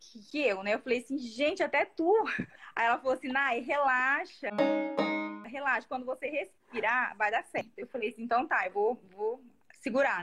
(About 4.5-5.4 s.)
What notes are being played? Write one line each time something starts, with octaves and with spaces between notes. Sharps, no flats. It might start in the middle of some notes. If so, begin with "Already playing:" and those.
Already playing: G#3
C#4 D#4
G#3 D#4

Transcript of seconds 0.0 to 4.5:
que, que, eu, né? Eu falei assim, gente, até tu. Aí ela falou assim, Nai, relaxa,